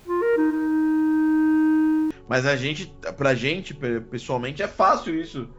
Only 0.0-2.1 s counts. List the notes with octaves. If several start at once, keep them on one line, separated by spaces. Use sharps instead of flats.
F4
A#4
D#4
D#4